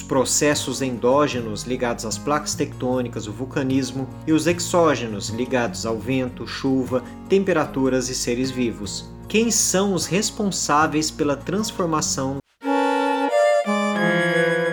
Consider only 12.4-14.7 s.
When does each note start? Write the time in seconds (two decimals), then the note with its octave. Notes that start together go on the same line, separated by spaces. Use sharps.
12.64 C#4 A#4 B4 A5
13.30 D5 F5
13.66 G#3 D5
13.96 E3 F3 G#6
14.32 B4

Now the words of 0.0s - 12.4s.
processos endógenos ligados às placas tectônicas, o vulcanismo, e os exógenos ligados ao vento, chuva, temperaturas e seres vivos. Quem são os responsáveis pela transformação